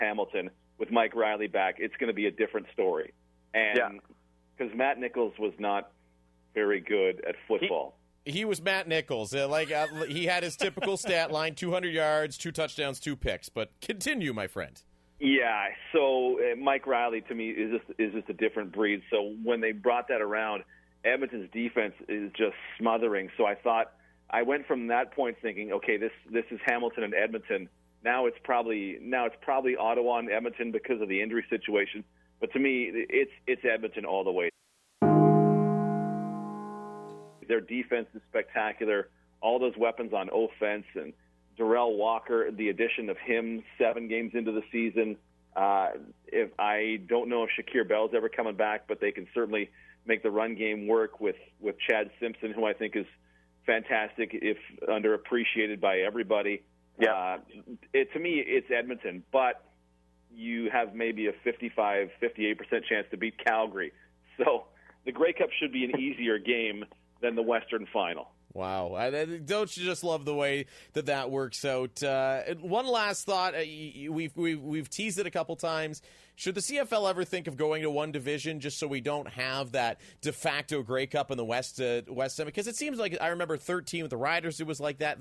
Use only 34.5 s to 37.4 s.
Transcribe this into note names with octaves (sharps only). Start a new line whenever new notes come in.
D#3 G#3 F4